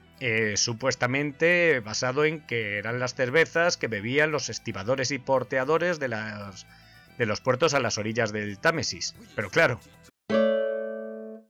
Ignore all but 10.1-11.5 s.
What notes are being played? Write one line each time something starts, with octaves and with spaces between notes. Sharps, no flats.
A3 C#5 D5